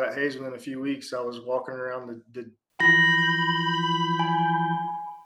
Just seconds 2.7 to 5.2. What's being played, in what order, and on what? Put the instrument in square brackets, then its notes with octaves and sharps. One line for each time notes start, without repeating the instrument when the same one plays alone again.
[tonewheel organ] E3 F3 G6 [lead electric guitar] B5 [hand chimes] A#6
[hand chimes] G#5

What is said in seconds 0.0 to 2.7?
that haze within a few weeks I was walking around the, the